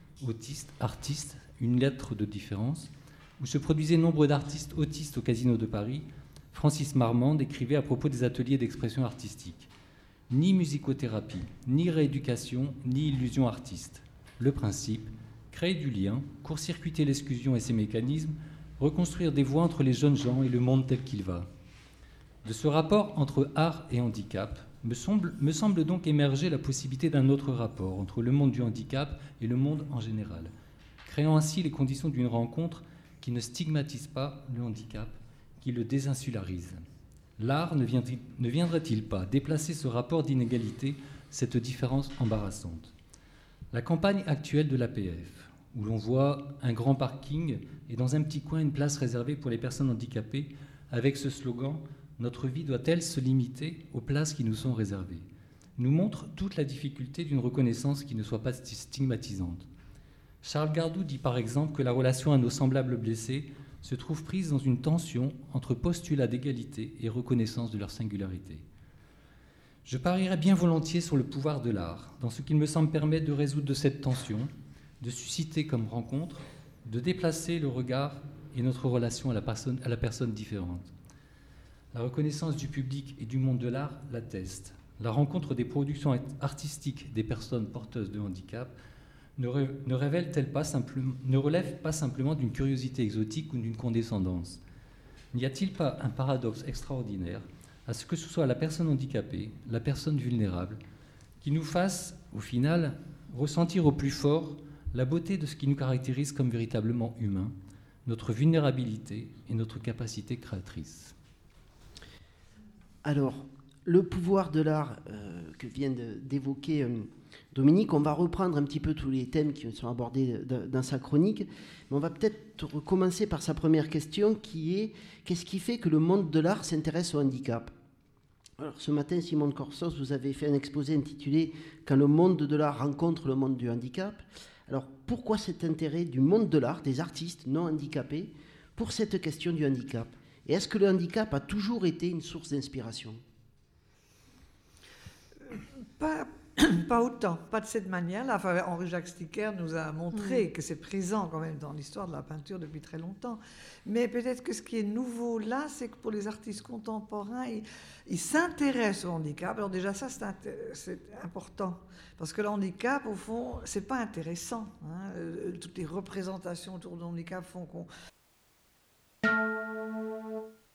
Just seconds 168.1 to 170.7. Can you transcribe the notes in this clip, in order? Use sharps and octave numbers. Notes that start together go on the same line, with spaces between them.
A3 F6 A#6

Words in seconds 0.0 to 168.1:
Autiste, artiste, une lettre de différence, où se produisaient nombre d'artistes autistes au Casino de Paris, Francis Marmande écrivait à propos des ateliers d'expression artistique. Ni musicothérapie, ni rééducation, ni illusion artiste. Le principe, créer du lien, court-circuiter l'exclusion et ses mécanismes, reconstruire des voies entre les jeunes gens et le monde tel qu'il va. De ce rapport entre art et handicap, me semble, me semble donc émerger la possibilité d'un autre rapport entre le monde du handicap et le monde en général, créant ainsi les conditions d'une rencontre qui ne stigmatise pas le handicap, qui le désinsularise. L'art ne, viendrait-il pas déplacer ce rapport d'inégalité, cette différence embarrassante? La campagne actuelle de l'APF, où l'on voit un grand parking et dans un petit coin une place réservée pour les personnes handicapées, avec ce slogan Notre vie doit-elle se limiter aux places qui nous sont réservées? nous montre toute la difficulté d'une reconnaissance qui ne soit pas stigmatisante. Charles Gardou dit par exemple que la relation à nos semblables blessés se trouve prise dans une tension entre postulat d'égalité et reconnaissance de leur singularité. Je parierais bien volontiers sur le pouvoir de l'art, dans ce qu'il me semble permettre de résoudre cette tension, de susciter comme rencontre, de déplacer le regard et notre relation à la personne, à la personne différente. La reconnaissance du public et du monde de l'art l'atteste. La rencontre des productions artistiques des personnes porteuses de handicap ne, révèle-t-elle pas simplement, ne relève pas simplement d'une curiosité exotique ou d'une condescendance? N'y a-t-il pas un paradoxe extraordinaire à ce que ce soit la personne handicapée, la personne vulnérable, qui nous fasse, au final, ressentir au plus fort la beauté de ce qui nous caractérise comme véritablement humains, notre vulnérabilité et notre capacité créatrice? Alors, le pouvoir de l'art euh, que vient d'évoquer euh, Dominique, on va reprendre un petit peu tous les thèmes qui sont abordés dans sa chronique, mais on va peut-être recommencer par sa première question qui est qu'est-ce qui fait que le monde de l'art s'intéresse au handicap? Alors ce matin, Simone Corsos, vous avez fait un exposé intitulé Quand le monde de l'art rencontre le monde du handicap. Alors pourquoi cet intérêt du monde de l'art, des artistes non handicapés, pour cette question du handicap? Et est-ce que le handicap a toujours été une source d'inspiration? Pas autant, pas de cette manière-là. Enfin, Henri Jacques Sticker nous a montré que c'est présent quand même dans l'histoire de la peinture depuis très longtemps. Mais peut-être que ce qui est nouveau là, c'est que pour les artistes contemporains, ils, s'intéressent au handicap. Alors déjà ça, c'est important parce que le handicap, au fond, c'est pas intéressant. hein. Euh, Toutes les représentations autour du handicap font qu'on